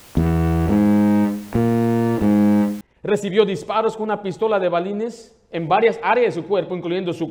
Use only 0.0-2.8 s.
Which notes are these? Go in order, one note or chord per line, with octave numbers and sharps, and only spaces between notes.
E2
G#2
A#2
G#2